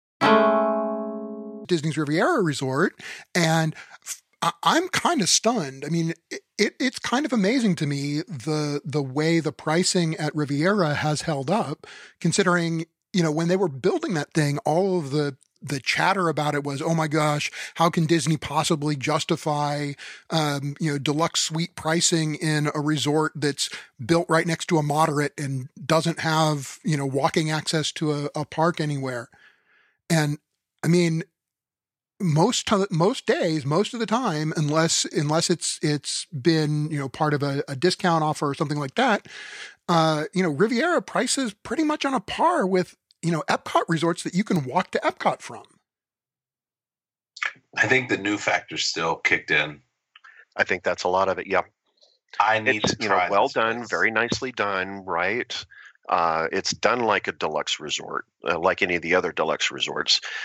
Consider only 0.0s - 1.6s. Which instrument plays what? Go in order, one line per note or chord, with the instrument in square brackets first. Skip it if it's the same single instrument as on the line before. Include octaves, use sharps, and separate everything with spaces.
[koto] G#3 A3 C#4 E4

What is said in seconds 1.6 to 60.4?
Disney's Riviera Resort. And i I'm kind of stunned. I mean, it, it, it's kind of amazing to me the the way the pricing at Riviera has held up, considering you know when they were building that thing, all of the the chatter about it was, oh my gosh, how can Disney possibly justify, um, you know, deluxe suite pricing in a resort that's built right next to a moderate and doesn't have, you know, walking access to a, a park anywhere? And I mean, most most days, most of the time, unless unless it's it's been you know part of a, a discount offer or something like that, uh, you know, Riviera prices pretty much on a par with you know, Epcot resorts that you can walk to Epcot from. I think the new factor still kicked in. I think that's a lot of it. Yeah. I need it's, you know, well done, place. very nicely done, right? Uh, it's done like a deluxe resort, uh, like any of the other deluxe resorts,